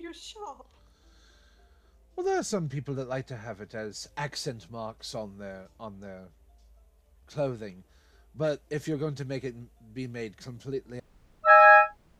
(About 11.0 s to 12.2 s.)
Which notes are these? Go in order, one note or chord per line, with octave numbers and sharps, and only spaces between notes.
D#5 G#5 E6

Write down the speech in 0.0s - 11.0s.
of your shop. Well, there are some people that like to have it as accent marks on their on their clothing, but if you're going to make it be made completely